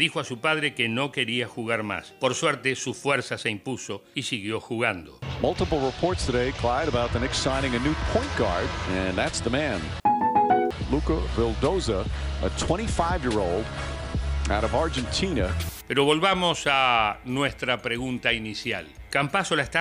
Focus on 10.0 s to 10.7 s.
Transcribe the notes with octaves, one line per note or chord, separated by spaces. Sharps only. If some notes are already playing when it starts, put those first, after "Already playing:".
B3 G#5
B4 A5
G#4 G#5
F4 F#5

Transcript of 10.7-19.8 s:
Luca Vildoza, a 25-year-old out of Argentina. Pero volvamos a nuestra pregunta inicial. Campaso la está